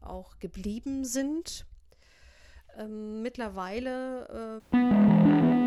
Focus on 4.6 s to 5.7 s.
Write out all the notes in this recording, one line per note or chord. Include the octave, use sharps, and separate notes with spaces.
B3
G#3
E3
D4
B3